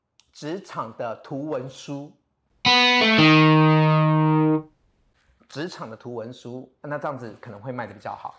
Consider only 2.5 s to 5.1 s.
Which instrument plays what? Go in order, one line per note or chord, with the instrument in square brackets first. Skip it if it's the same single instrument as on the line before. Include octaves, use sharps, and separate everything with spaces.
[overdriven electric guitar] B3
A3
D#3